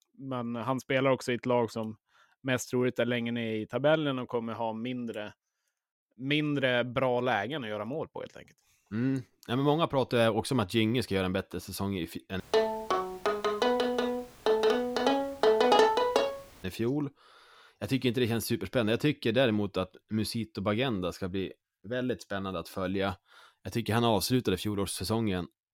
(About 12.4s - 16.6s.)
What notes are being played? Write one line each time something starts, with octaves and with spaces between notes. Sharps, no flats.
A3
F#3
G#3
G#3
B3
B3
B3
A3
A3
B3
B3
C#4
A3
B3
G#4
A4
B4
C#5